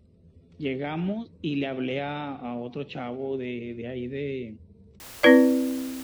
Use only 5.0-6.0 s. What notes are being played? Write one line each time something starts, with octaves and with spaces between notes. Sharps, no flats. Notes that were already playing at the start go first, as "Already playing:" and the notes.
C4 E4 B4 D5